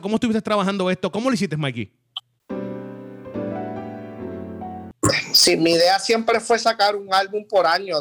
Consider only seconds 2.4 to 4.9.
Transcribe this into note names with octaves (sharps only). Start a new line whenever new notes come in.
B2 G3 C4 D4 C5
C5
A2 G3 B3 D4 D5
E5
F#4 F#5
G4 G5
F#2 F#3 A3 C4 E4
F#4 F#5